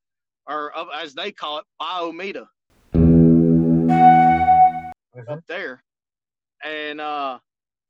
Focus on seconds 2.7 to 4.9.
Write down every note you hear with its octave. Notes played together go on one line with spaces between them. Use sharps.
E2
F#5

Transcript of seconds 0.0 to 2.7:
or as they call it, Bayou Mita,